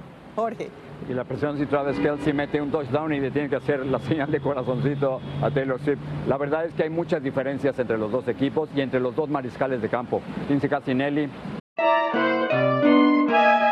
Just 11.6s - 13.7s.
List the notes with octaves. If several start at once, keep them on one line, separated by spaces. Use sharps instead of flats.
E4 D5 E5 A#5
A#3 E4 C5 F#5
C3 D5 D#5
B3 D4 D#4 C6
A#3 A#4 D#5 E5 G#5